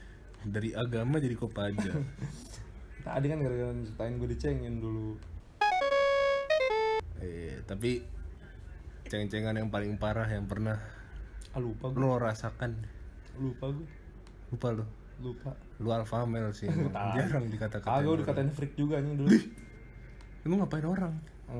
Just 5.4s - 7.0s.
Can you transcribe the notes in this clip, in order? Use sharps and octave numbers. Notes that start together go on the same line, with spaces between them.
G#5
F#5
C#5
C#5
D#5
C5
A4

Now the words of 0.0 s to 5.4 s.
dari agama jadi Kopaja. tadi kan gara-gara ceritain gue dicengin dulu.